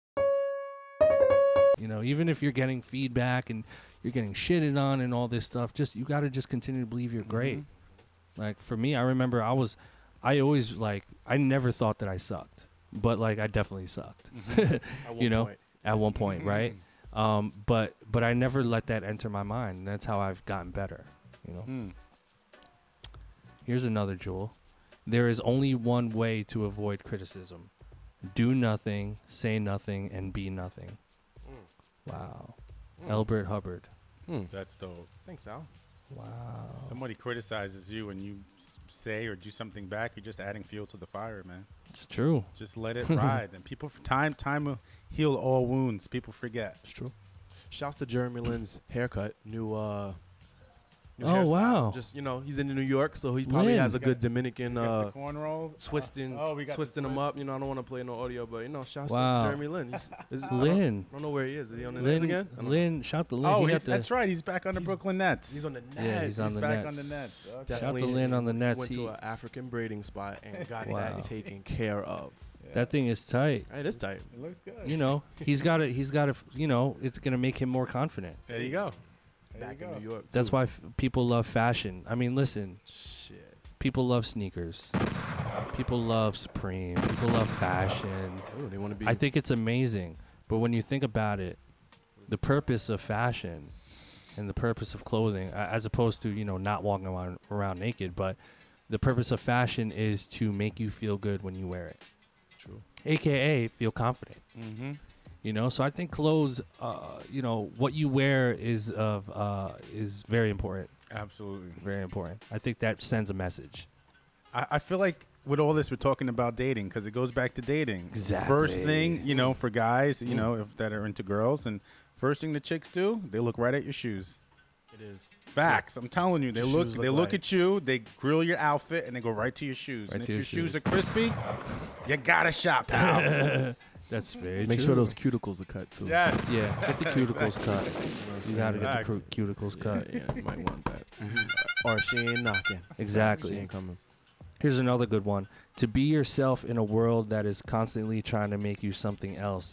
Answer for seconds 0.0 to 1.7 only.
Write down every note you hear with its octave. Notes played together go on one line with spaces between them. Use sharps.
C#5
D#5
C#5
C5
C#5
C#5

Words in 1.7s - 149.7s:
You know, even if you're getting feedback and you're getting shitted on and all this stuff, just you got to just continue to believe you're great. Like for me, I remember I was, I always like, I never thought that I sucked, but like I definitely sucked one you know, point. at one point, right? Um, but but I never let that enter my mind. That's how I've gotten better. You know. Mm. Here's another jewel. There is only one way to avoid criticism: do nothing, say nothing, and be nothing. Mm. Wow. Mm. Albert Hubbard. Mm. That's dope. Thanks, Al. Wow. Somebody criticizes you and you say or do something back, you're just adding fuel to the fire, man. It's true. Just let it ride. And people, time, time will heal all wounds. People forget. It's true. Shouts to Jeremy Lin's haircut. New uh new Oh, hairstyle. wow. Just you know, he's in New York, so he probably Lin. has a good Dominican We got uh the cornrows. twisting Oh, we got the twisting them up. You know, I don't want to play no audio, but you know, shouts Wow. to Jeremy Lin. He's, is, I don't- Lin. I don't know where he is. Is he on the Nets Lin, again? I don't know. Lin, shout to Lin. Oh, he he's, got the, that's right. He's back on the Brooklyn Nets. He's on the Nets. Yeah, he's on He's the back Nets. on the Nets. Okay. Definitely Shout to Lin on the Nets. Went He- to an African braiding spot and got Wow. that taken care of. That thing is tight. It is tight. It looks good. You know, he's got it. He's got it. You know, it's gonna make him more confident. There you go. There Back in. New York. That's why f- people love fashion. I mean, listen, Shit. people love sneakers. People love Supreme. People love fashion. Ooh, they want to be. I think it's amazing. But when you think about it, the purpose of fashion and the purpose of clothing, as opposed to, you know, not walking around, around naked, but the purpose of fashion is to make you feel good when you wear it, true. aka feel confident. Mm-hmm. You know, so I think clothes, uh, you know, what you wear is of uh, is very important. Absolutely. Very important. I think that sends a message. I, I feel like with all this, we're talking about dating because it goes back to dating. Exactly. First thing, you know, for guys, you know, if that are into girls, and first thing the chicks do, they look right at your shoes. It is. Facts. I'm telling you, they Your look. They look look like- at you. They grill your outfit, and they go right to your shoes. Right and if your your shoes shoes. are crispy, you got to shop, pal. That's very Make true. sure those cuticles are cut too. yes. Yeah, get the cuticles cut. You, know what I'm You gotta get the Facts. cuticles cut. Yeah, yeah, you might want that. or she ain't knocking. She Exactly. ain't coming. Here's another good one. To be yourself in a world that is constantly trying to make you something else